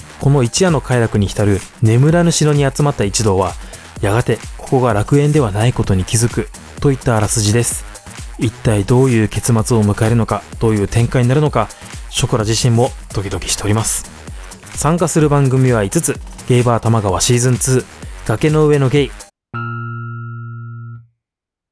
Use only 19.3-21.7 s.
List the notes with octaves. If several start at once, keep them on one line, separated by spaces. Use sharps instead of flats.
A#2 E6 F6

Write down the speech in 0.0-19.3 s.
この一夜の快楽に浸る眠らぬ城に集まった一同はやがてここが楽園ではないことに気づくといったあらすじです。一体どういう結末を迎えるのかどういう展開になるのかショコラ自身もドキドキしております。参加する番組は5つ。ゲイバー玉川シーズン2 崖の上のゲイ